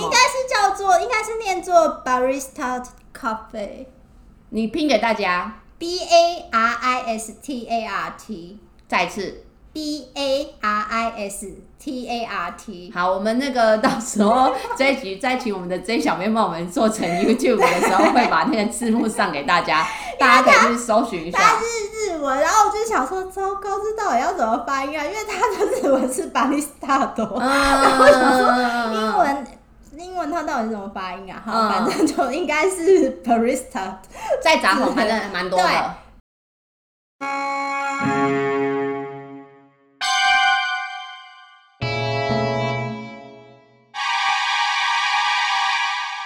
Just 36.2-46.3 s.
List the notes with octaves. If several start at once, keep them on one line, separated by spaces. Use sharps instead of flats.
C#4
C#3
F#5 G5 C6 D6 F#6 G6
A#2 C#3 E4
B2 A3 A#3
G5 G#5 A#5 B5 C#6 D6